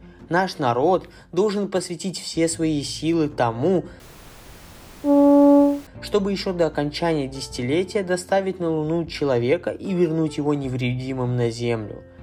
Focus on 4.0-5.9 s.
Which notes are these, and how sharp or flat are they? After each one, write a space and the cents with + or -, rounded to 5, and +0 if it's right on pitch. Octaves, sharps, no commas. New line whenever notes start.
C#4 +45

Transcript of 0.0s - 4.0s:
Наш народ должен посвятить все свои силы тому,